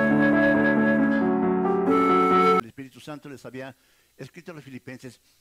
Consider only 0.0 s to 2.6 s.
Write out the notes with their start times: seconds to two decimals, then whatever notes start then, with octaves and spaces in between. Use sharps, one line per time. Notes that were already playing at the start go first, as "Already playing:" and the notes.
Already playing: D2 D3 A3 E4 C#5
0.10 D3
0.33 E4
0.55 D2
0.77 A3
0.99 C#4
1.21 F#3
1.43 F#3
1.65 G4
1.87 C#4 A4
2.09 F#3
2.31 F#3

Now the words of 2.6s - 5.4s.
el Espíritu Santo, les había escrito a los filipenses